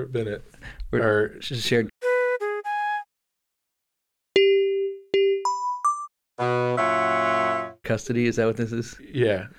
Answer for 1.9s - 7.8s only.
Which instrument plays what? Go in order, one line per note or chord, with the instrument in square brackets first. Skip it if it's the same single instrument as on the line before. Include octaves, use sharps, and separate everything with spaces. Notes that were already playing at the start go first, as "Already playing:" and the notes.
[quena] B4
G#4
G#5
[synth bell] G4
G4
B5
D6
[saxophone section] B2
F#2 A#2 F4 C#5 E5 F#5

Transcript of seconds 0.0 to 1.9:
a minute. we're- or shared